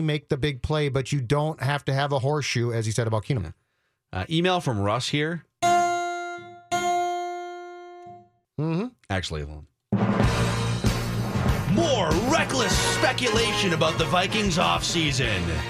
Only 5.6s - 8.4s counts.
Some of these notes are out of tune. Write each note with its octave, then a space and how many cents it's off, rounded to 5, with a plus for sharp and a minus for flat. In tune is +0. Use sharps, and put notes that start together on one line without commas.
F4 +0
F4 +15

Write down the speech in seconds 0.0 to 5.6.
make the big play, but you don't have to have a horseshoe, as he said about Keenum. Uh, email from Russ here.